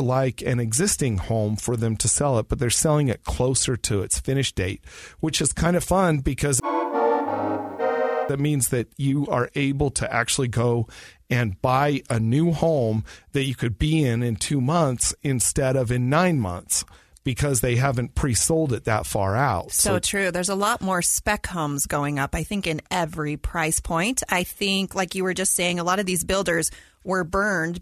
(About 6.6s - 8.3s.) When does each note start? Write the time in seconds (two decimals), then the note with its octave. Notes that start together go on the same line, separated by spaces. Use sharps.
6.63 D4 E4 F4 B4 C#6
6.93 A#3 B3 C#4 D4 A#4 D5
7.26 G#2 C4 C#4 D#4
7.65 G2
7.79 B3 C4 A#4 C5 D#5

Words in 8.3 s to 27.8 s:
it means that you are able to actually go and buy a new home that you could be in in two months instead of in nine months because they haven't pre-sold it that far out. So, so, true. There's a lot more spec homes going up, I think, in every price point. I think, like you were just saying, a lot of these builders were burned